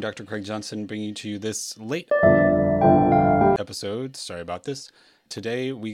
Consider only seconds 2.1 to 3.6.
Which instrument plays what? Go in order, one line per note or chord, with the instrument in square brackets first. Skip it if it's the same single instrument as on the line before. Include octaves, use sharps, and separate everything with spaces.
[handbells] D5
[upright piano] G1 F2 D3 [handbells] E5
[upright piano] G1 F2 D3 [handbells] G5
[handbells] F5
[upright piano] G3 [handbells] G5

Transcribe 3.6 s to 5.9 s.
episode. Sorry about this. Today, we